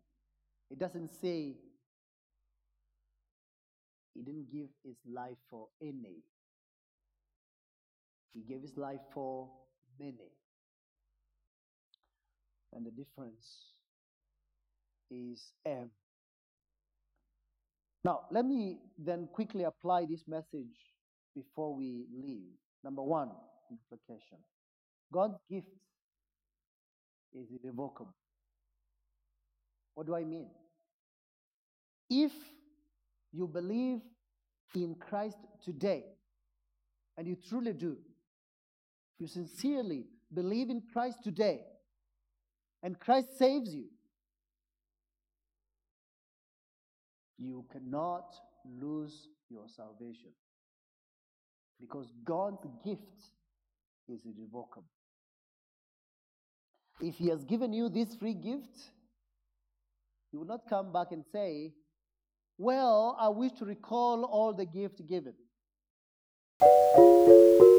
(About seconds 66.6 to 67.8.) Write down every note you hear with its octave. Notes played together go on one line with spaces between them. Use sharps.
B4 D5 F#5
F4 G#4 C#5 F5
F4 A4 C#5
F#4 A#4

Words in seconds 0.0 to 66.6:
it doesn't say he didn't give his life for any. He gave his life for many. And the difference is M. Now, let me then quickly apply this message before we leave. Number one, implication God's gift is irrevocable. What do I mean? If you believe in Christ today, and you truly do, you sincerely believe in Christ today, and Christ saves you, you cannot lose your salvation. Because God's gift is irrevocable. If He has given you this free gift, He will not come back and say, Well, I wish to recall all the gift given.